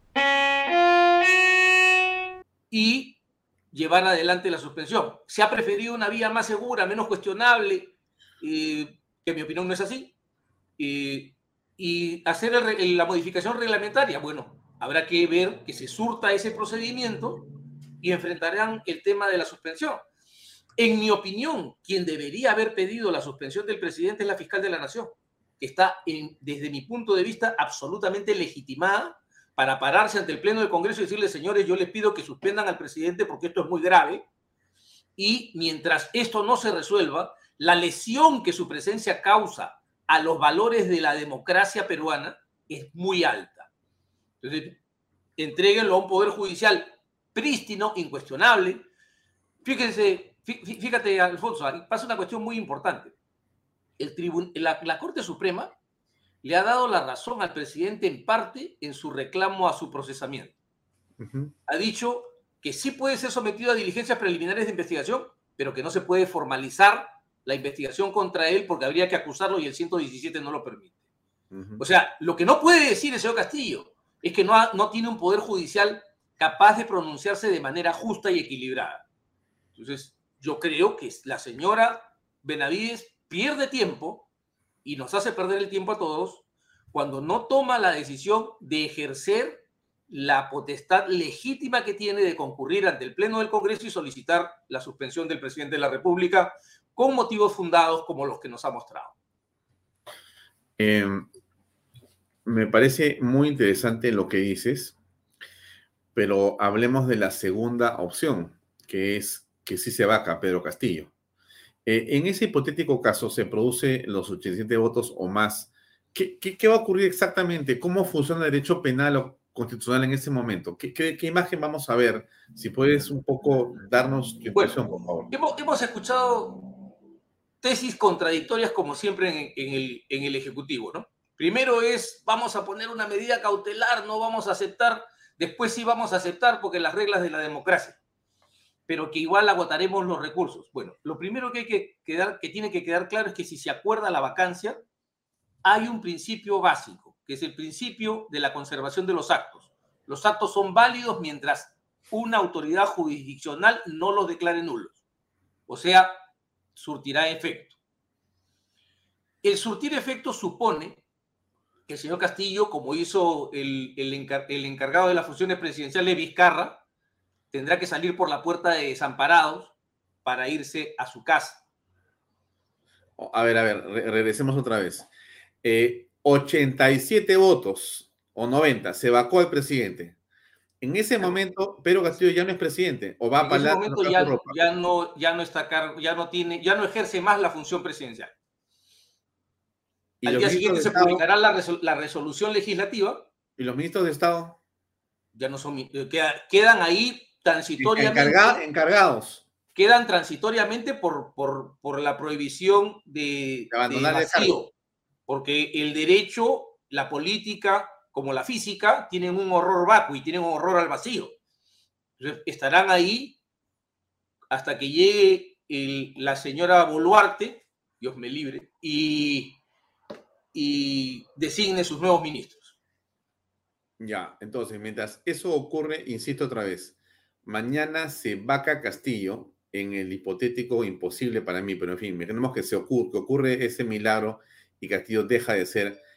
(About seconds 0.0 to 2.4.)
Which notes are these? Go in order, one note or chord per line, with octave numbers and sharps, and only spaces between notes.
C#4
F4
F#4